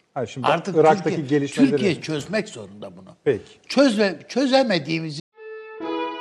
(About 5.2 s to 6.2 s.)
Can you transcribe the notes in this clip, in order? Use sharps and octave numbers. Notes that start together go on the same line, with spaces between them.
A4
E4 G#4 B4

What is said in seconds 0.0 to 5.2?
Ha, şimdi Artık Irak'taki Türkiye, gelişmeleri- Türkiye çözmek zorunda bunu. Peki. Çözme, çözemediğimiz